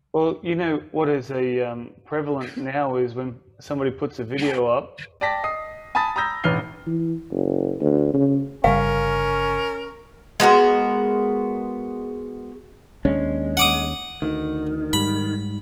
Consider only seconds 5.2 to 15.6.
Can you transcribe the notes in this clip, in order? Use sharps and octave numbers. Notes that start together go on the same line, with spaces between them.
D5 G5 A5 A#6 B6
D#5 D#6 C7
G#5 A5 B5 D#6 A6
A#5 B5 D#6 E6 G6 A#6
E1 A1 B4 F6 C7 G7
E3
F#1
D2
C#3
G1 C#3 G3 C#4 A#4 F5
G#3 B3 F#4 A#4
D#2 G#3 C#4 D4
F#5 D6 D#6
D2 D#3
G#2 G3 B5